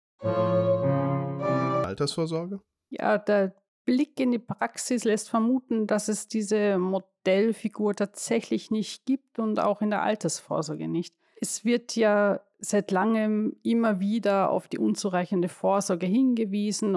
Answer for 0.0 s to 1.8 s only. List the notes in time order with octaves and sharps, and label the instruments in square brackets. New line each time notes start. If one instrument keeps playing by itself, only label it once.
[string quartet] A2 F3 C#5
C#3 F3
C3 E3 G3 D5